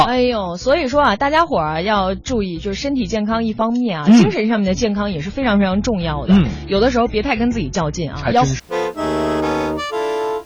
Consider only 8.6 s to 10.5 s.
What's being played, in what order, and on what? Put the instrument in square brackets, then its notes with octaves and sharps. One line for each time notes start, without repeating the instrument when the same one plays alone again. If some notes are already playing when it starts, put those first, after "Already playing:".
[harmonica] F3 B3 F4 [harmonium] A4 C5
[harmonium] D#2 D#4 [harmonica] A3 G#4 E5
[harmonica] B3 C#4 A4
D5
[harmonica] D4 E4 F4 [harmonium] A4